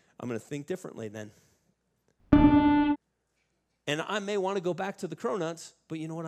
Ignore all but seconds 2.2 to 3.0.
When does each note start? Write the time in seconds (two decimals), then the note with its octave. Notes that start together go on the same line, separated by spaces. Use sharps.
2.33 D4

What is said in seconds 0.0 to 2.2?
I'm going to think differently then.